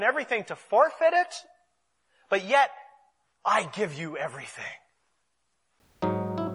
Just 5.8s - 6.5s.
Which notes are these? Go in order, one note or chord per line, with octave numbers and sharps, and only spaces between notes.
G#2 F#3 D#4
E4